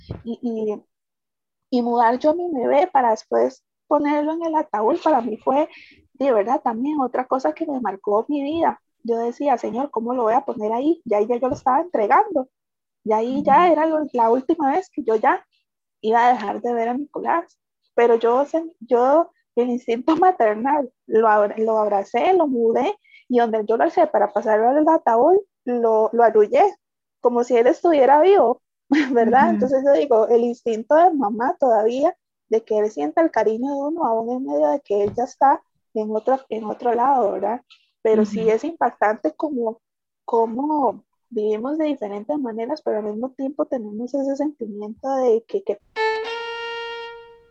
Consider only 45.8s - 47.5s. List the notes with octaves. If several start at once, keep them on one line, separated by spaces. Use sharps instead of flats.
A4
A#4